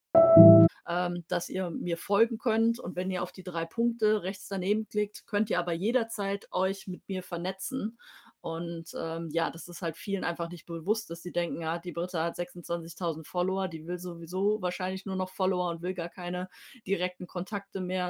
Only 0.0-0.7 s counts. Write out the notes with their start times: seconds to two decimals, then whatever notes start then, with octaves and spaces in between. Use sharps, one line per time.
0.15 E5
0.36 A2 E3 G3